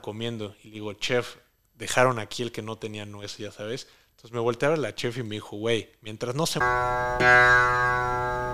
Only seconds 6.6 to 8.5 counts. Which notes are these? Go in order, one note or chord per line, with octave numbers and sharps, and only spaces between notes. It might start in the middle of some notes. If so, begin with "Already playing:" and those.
Already playing: B2
B2